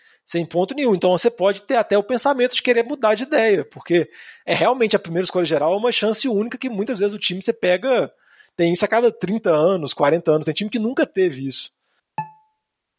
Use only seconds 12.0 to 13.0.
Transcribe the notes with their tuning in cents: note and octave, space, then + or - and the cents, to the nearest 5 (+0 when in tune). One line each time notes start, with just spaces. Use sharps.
A5 -25